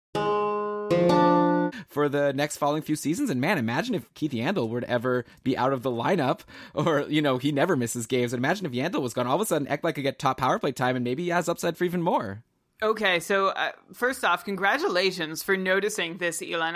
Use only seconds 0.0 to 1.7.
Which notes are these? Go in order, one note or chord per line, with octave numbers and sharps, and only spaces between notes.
G#3
F3
D4